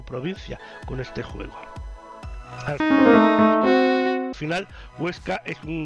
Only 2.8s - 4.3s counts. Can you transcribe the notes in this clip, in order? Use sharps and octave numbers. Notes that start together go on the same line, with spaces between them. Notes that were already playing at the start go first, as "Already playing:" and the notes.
Already playing: D#4
C#4
C4
A#3
A3
A3
C4 F#4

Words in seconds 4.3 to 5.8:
final, Huesca es un